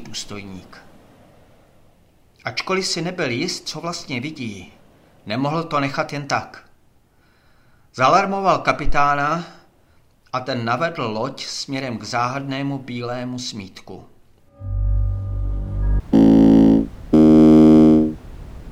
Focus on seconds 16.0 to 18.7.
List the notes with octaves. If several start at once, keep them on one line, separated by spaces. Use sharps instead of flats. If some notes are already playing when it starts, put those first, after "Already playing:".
A1
D#2